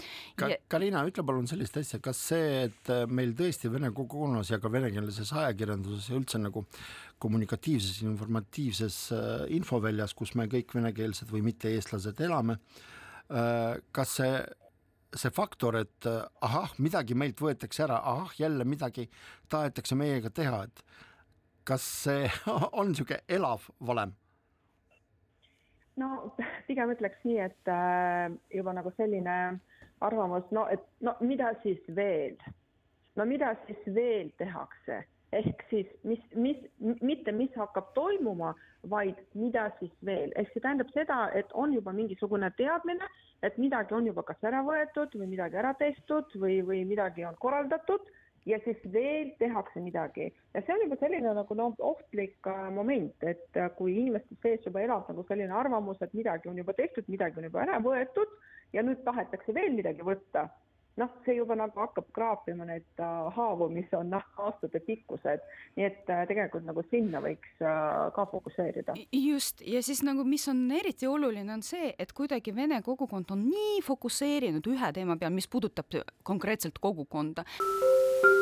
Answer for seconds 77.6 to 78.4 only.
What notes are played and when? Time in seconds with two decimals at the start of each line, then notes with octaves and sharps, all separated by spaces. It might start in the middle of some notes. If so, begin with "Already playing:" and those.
Already playing: G4 E6
77.82 C5
78.23 G4 F6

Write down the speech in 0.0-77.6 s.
Ka, Karina, ütle palun sellist asja, kas see, et meil tõesti vene kogukonnas ja ka venekeelses ajakirjanduses ja üldse nagu kommunikatiivses, informatiivses äh, infoväljas, kus me kõik venekeelsed või mitte-eestlased elame, äh, kas see see faktor, et äh, ahah, midagi meilt võetakse ära, ahah, jälle midagi tahetakse meiega teha, et kas see on niisugune elav valem? no pigem ütleks nii, et äh, juba nagu selline arvamus, no et no mida siis veel, no mida siis veel tehakse ehk siis mis, mis, mitte mis hakkab toimuma, vaid mida siis veel, ehk see tähendab seda, et on juba mingisugune teadmine, et midagi on juba kas ära võetud või midagi ära tehtud või, või midagi on korraldatud ja siis veel tehakse midagi. Ja see on juba selline nagu noh, ohtlik äh, moment, et äh, kui inimeste sees juba elab nagu selline arvamus, et midagi on juba tehtud, midagi on juba ära võetud ja nüüd tahetakse veel midagi võtta noh, see juba nagu hakkab kraapima neid uh, haavu, mis on noh, aastatepikkused, nii et uh, tegelikult nagu sinna võiks uh, ka fokusseerida. just, ja siis nagu, mis on eriti oluline, on see, et kuidagi vene kogukond on nii fokusseerinud ühe teema peal, mis puudutab konkreetselt kogukonda.